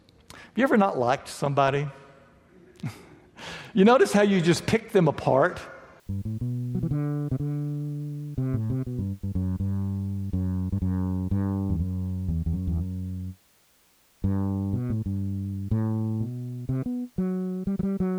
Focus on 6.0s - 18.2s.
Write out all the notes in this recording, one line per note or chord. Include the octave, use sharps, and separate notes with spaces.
G2
A2
B2
F#3
E3
D3
C3
D3
C3
A2
C3
B2
G2
G2
F#2
G2
F#2
G2
F#2
G2
E2
F#2
E2
E2
F#2
E2
F#2
G2
B2
A2
G2
A2
B2
C3
B3
F#3
G3
F#3
G3
F#3